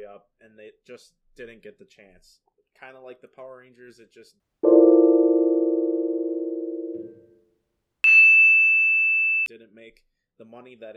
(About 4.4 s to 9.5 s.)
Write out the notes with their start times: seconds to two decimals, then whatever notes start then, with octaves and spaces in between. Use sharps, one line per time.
4.63 E4 F4 A4 A#4 C5 D5
8.04 E7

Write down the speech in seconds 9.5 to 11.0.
didn't make the money that